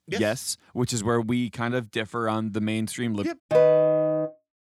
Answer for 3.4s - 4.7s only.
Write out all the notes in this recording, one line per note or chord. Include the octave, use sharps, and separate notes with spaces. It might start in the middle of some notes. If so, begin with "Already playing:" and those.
D#3 B4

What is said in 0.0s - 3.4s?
Yes. which is where we kind of differ on the mainstream lib- Yep.